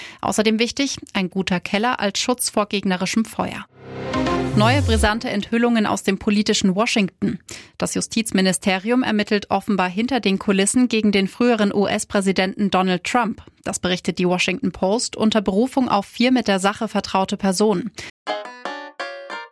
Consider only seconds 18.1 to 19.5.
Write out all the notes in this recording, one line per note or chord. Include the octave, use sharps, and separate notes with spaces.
C4 G#4 C5 D#5 F#5
B3
C#4 D4 F#4
F4 G4 C5 C#5
A#4 C5 D5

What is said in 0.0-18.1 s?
Außerdem wichtig, ein guter Keller als Schutz vor gegnerischem Feuer. Neue brisante Enthüllungen aus dem politischen Washington. Das Justizministerium ermittelt offenbar hinter den Kulissen gegen den früheren US-Präsidenten Donald Trump. Das berichtet die Washington Post unter Berufung auf vier mit der Sache vertraute Personen.